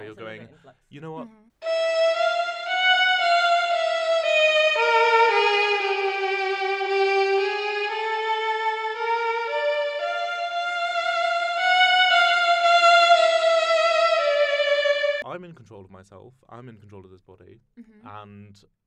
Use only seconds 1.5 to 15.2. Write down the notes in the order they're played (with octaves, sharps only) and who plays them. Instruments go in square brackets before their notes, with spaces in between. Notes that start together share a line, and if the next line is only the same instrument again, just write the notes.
[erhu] E5
F5
F#5
F5
E5
D#5
A#4
G#4
G4
G4
G#4
A4
A#4
D5
F5
F5
F#5
F5
F5
E5
D5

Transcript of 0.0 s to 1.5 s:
where Yeah, you're it's a little going, bit in you know what, Mhm.